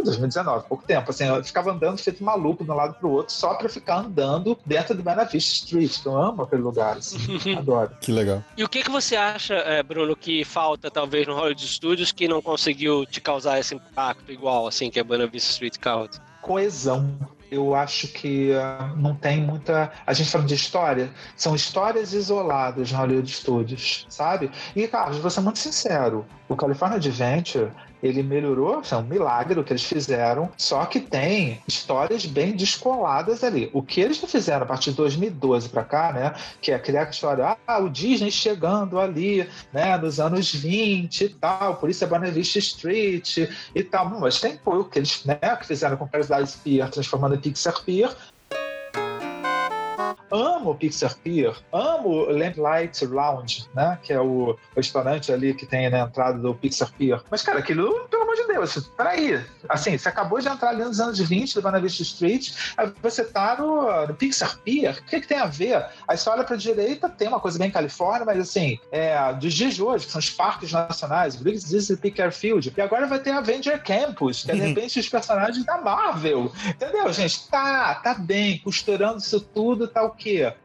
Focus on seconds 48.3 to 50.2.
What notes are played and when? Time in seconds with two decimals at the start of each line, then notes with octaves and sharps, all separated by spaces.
48.51 C#5 D#5
48.94 A#2 G#4
49.20 F2 D4 F4
49.44 C5 F#5
49.70 A4
49.98 G#3 F#4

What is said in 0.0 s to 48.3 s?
2019, pouco tempo, assim, eu ficava andando feito maluco de um lado pro outro, só pra ficar andando dentro do Buena Vista Street, eu amo aquele lugar, assim, adoro. Que legal. E o que, que você acha, eh, Bruno, que falta talvez no Hollywood Studios que não conseguiu te causar esse impacto igual, assim, que a Buena Vista Street causa? Coesão eu acho que uh, não tem muita. A gente falando de história, são histórias isoladas no Hollywood Studios, sabe? E, Carlos, vou ser muito sincero: o California Adventure ele melhorou, é um milagre o que eles fizeram, só que tem histórias bem descoladas ali. O que eles fizeram a partir de 2012 para cá, né, que é criar a história, ah, o Disney chegando ali, né, nos anos 20 e tal, por isso é Vista Street e tal, mas tem pouco que eles, né, que fizeram com Paradise Pier, transformando em Pixar Pier,